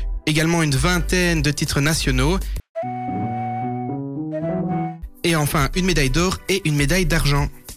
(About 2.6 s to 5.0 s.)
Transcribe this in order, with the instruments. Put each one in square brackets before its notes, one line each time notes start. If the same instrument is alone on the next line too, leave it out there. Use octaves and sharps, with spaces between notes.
[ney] E5
[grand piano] B2 [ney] F#5
[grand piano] F#2
G#2
A#2
B2
C#3
D#3
[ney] D#5
[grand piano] E3 [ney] E5
[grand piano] F#3
E3
F#3
[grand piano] E3 [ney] F#5